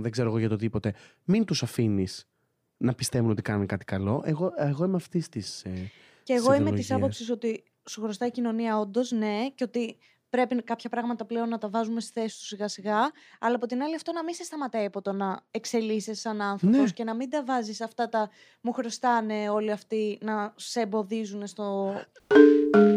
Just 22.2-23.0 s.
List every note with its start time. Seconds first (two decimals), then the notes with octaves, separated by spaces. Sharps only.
22.31 G#4
22.35 D4 A4
22.74 G#3 G#4